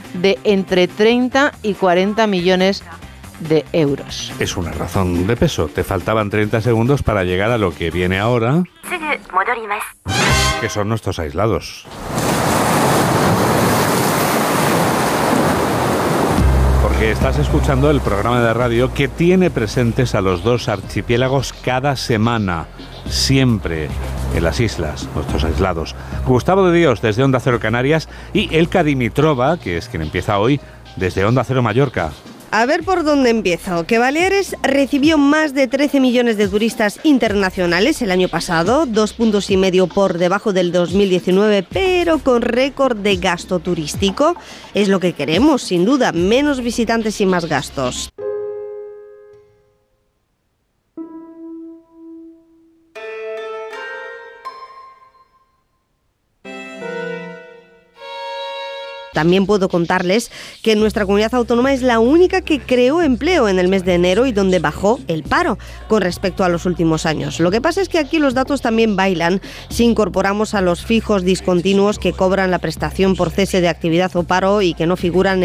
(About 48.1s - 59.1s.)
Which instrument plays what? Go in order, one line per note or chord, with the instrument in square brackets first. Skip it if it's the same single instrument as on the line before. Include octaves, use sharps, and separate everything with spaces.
[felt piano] G#4 C5
[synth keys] E4
[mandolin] A3 E5
A4
A4 A#4 C5
C6
[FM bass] G3 [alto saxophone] C4 [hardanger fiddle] E5
[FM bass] F3 [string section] A#4 [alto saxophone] B4
[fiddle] A#4 C#5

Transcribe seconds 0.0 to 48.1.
de entre 30 y 40 millones de euros. Es una razón de peso. Te faltaban 30 segundos para llegar a lo que viene ahora, que son nuestros aislados. Porque estás escuchando el programa de radio que tiene presentes a los dos archipiélagos cada semana, siempre. En las islas, nuestros aislados. Gustavo de Dios desde Onda Cero Canarias y Elka Dimitrova, que es quien empieza hoy, desde Onda Cero Mallorca. A ver por dónde empiezo. Que Baleares recibió más de 13 millones de turistas internacionales el año pasado, dos puntos y medio por debajo del 2019, pero con récord de gasto turístico. Es lo que queremos, sin duda, menos visitantes y más gastos.